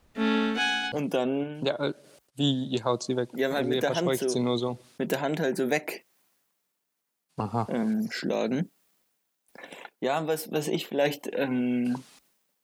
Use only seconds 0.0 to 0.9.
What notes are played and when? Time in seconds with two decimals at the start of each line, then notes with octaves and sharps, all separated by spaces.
0.17 A3 C#4
0.57 F#5 G#5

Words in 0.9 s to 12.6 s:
Und dann Ja, äh, wie ihr haut sie weg? Ja, halt also mit der Hand so. sie nur so. mit der Hand halt so weg Aha. ähm, schlagen. Ja, was, was ich vielleicht ähm,